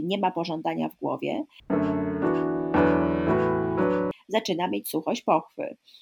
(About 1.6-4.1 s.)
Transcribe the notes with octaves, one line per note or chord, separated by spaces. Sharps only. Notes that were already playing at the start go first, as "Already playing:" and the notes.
F#2 D3 A3
E3 B3 D4 F#4
E2 D3 F#3 D4 B4
A2 E3 B3 F#4 B4
F#3 D4 B4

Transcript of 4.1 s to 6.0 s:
zaczyna mieć suchość pochwy